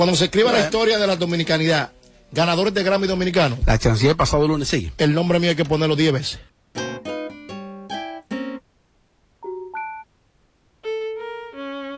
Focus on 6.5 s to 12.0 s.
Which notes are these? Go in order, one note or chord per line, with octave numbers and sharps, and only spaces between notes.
D2 B2 A#3 C#4 G#4 C5
D#4 F4 B4 F5
D4
G3 C#5
E4 D5 G5 G#5
A#3 C4 C#4
F#4 G4 A#5
A5 F#6 D7
A4
A#4
C#4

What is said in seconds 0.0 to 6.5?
Cuando se escriba la historia de la dominicanidad, ganadores de Grammy dominicano. La chanciller pasado lunes sigue. El nombre mío hay que ponerlo 10 veces.